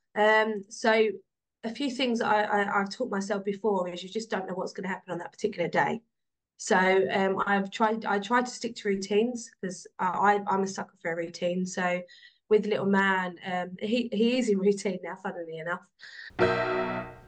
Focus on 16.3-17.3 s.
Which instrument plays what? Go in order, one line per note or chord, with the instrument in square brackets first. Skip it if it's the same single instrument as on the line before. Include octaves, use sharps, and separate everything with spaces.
[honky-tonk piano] B1 B2 A#4 E5 G6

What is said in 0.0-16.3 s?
Um, so a few things I, I I've taught myself before is you just don't know what's going to happen on that particular day. So um, I've tried I try to stick to routines because I I'm a sucker for a routine. So with little man, um, he he is in routine now, funnily enough.